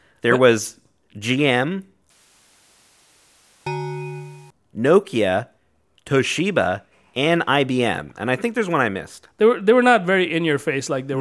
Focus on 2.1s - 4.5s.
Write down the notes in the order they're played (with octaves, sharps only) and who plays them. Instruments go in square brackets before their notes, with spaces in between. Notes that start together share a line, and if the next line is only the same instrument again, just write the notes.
[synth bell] D3 F#4 G#5 A#5 D#7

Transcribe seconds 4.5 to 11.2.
Nokia, Toshiba, and IBM, and I think there's one I missed. They were they were not very in your face like they were.